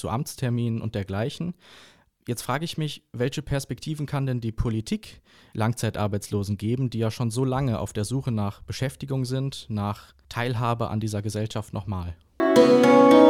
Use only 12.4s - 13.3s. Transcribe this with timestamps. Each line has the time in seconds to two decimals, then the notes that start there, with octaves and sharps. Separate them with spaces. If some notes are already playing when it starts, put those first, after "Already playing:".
Already playing: C#4 E4 F#4
12.56 B3
12.83 C#4
13.11 D#4